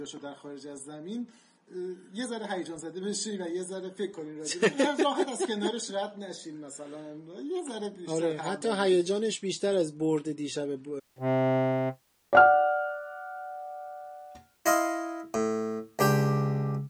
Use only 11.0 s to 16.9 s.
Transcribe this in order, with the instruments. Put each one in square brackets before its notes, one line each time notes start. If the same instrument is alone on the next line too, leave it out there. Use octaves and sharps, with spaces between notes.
[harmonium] C3
[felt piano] D5 F#5 F6
[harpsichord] E4 D#5 F5 C6
A2
C#2 D4 G4 G5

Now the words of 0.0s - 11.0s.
شد در خارج از زمین یه ذره هیجان زده بشین و یه ذره فکر کنین راجع. راحت از کنارش رد نشین مثلا یه ذره بیشتر آره حتی هیجانش بیشتر از برد دیشب